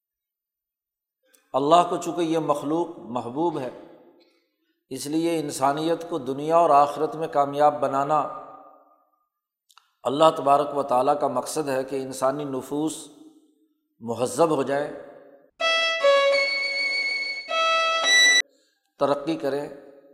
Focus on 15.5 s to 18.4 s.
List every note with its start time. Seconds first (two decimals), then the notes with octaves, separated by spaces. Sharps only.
15.61 E5
16.02 C#5
16.36 C#7
17.50 E5
18.05 B6